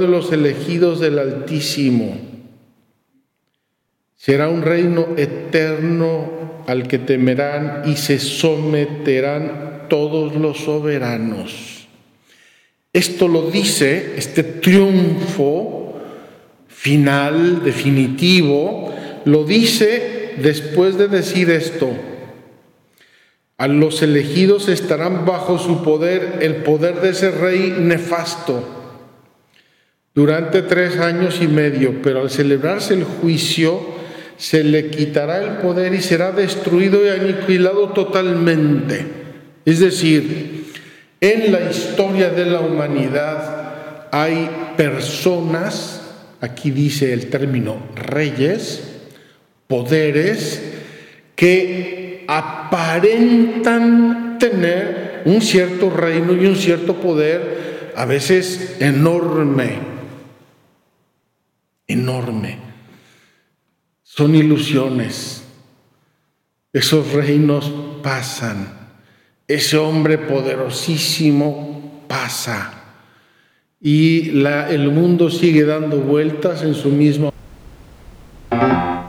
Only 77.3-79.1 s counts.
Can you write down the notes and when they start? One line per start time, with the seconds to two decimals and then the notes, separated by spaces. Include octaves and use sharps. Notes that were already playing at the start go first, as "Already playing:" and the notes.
78.52 A#2
78.61 C3
78.70 F2